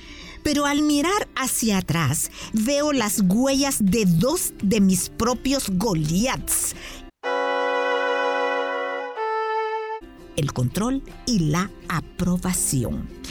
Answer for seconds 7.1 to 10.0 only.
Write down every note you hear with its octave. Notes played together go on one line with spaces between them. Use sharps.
C#4 F#4 B4 E5
A4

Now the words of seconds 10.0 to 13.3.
el control y la aprobación.